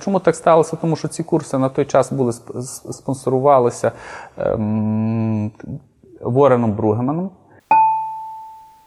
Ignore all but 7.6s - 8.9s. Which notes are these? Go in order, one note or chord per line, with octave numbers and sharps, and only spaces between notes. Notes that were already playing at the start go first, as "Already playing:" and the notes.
A5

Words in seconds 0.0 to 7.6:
Чому так сталося? Тому що ці курси на той час були сп- спонсорувалися ем, Вореном Бругеманом.